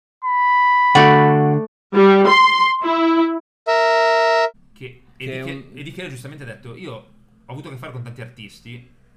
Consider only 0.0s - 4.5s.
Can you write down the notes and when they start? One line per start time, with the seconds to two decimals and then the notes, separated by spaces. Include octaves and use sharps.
0.24 B5
0.95 D3 A3 F#4 D5
1.96 G3
2.29 C6
2.85 E4
3.67 A#4 E5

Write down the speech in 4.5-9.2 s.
Che, Che e, di un- che, e Di Chele giustamente ha detto: Io ho avuto a che fare con tanti artisti,